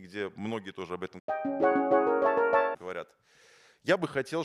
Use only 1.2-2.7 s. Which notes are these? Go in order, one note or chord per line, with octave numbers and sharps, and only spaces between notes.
D#5 G5
C#4
E4 G#4 C#5 F#5
C#4
E4 G#4 C#5 F#5
A#4
C#5 E5 A5
A#4
C#5 E5 A5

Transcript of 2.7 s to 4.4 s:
говорят. Я бы хотел,